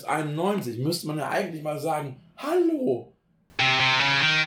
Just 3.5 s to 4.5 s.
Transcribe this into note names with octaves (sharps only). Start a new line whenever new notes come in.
C3
C3
C#3
D#3